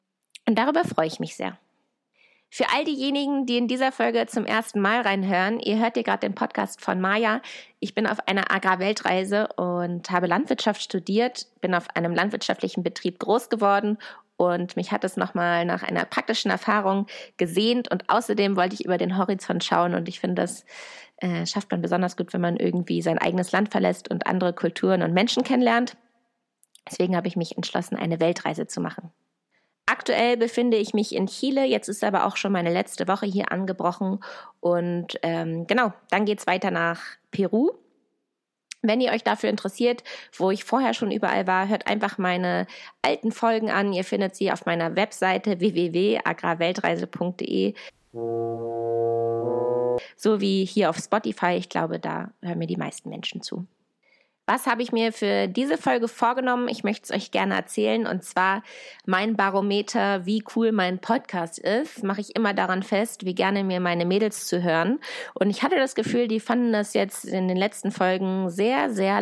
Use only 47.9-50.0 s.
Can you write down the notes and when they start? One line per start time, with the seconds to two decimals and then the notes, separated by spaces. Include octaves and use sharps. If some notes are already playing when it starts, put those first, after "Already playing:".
48.14 A#2
48.57 A#2
49.42 B2